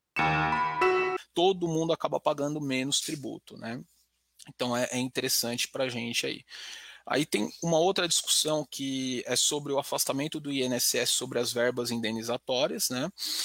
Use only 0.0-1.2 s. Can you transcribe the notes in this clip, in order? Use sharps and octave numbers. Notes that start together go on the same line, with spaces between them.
D#2 C#7 E7
B5
F#4 E6 B6 E7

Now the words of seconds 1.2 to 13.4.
todo mundo acaba pagando menos tributo, né? Então é, é interessante para a gente aí. Aí tem uma outra discussão que é sobre o afastamento do INSS sobre as verbas indenizatórias, né,